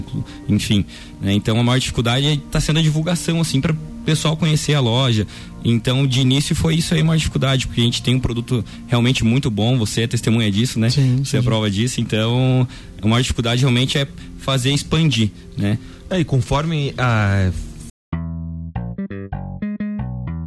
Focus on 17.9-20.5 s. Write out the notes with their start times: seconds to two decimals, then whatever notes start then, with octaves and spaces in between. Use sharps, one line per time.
18.12 E2
18.75 A#1
18.98 G3
19.10 G2
19.32 F#1
19.62 G#3
19.80 G#3
19.99 B1
20.27 E2